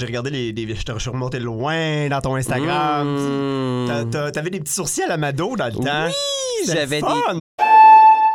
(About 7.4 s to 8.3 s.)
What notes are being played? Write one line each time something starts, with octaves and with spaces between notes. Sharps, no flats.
A5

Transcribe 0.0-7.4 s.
J'ai regardé les, les- Je suis remonté loin dans ton Instagram. Mmh. T'avais des petits sourcils à la Mado dans le temps. Oui, C'était j'avais des.